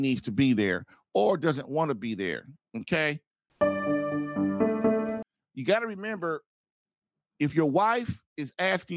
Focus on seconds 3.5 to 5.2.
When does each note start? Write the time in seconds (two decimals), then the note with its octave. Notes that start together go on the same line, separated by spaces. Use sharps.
3.61 G2 D5
3.86 D3
4.12 D3
4.36 G2
4.60 A3
4.84 A3